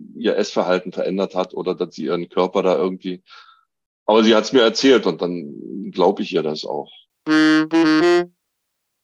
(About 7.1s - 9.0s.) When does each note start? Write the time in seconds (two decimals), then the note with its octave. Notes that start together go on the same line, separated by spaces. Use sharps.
7.29 D#3
7.74 E3
7.84 D#3
8.01 F3